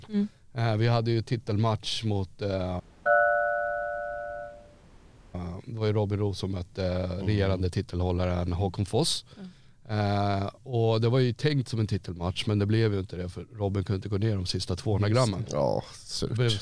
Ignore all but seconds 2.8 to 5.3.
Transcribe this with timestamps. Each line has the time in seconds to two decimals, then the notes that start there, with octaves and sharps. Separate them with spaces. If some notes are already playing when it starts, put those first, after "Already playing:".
3.06 D5 F5 E6 F#6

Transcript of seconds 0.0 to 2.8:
Mm. Eh, vi hade ju titelmatch mot, eh,